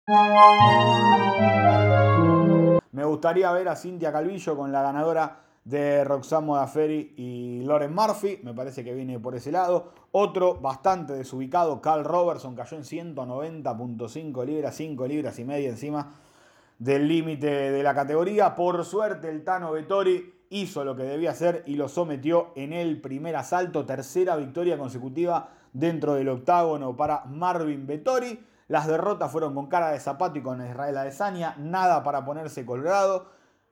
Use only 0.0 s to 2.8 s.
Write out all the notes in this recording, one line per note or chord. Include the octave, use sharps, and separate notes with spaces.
G#3 G#5
G#3 C6
A#2 A#5
A#3 A#5
G3 G5
G#2 E5
G#3 F5
G#3 C#5
E3 C5
G3